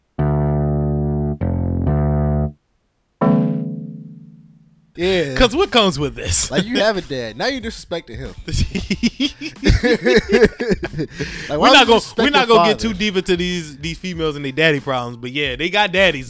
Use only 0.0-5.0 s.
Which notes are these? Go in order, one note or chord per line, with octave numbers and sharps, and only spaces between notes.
D2
F1
D2
D3 E3 G3 A3 B3 C#4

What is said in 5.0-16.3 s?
Yeah. Cause what comes with this? like you have a dad. Now you're disrespecting him. Like, we're not gonna we're not gonna get too deep into these these females and their daddy problems, but yeah, they got daddies.